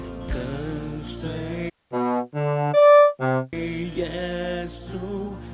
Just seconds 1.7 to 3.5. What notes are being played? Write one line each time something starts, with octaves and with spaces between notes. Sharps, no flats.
B2
D3
D5
C3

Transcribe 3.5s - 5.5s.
耶稣，